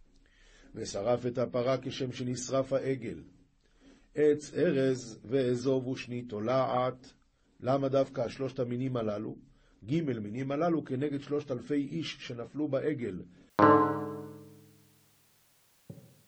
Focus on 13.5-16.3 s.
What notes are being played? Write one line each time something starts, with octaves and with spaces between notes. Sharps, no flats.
G#2 D3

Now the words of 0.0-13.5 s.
ושרף את הפרה כשם שנשרף העגל. עץ ארז ואזוב ושני תולעת. למה דווקא שלושת המינים הללו? ג' מינים הללו כנגד שלושת אלפי איש שנפלו בעגל,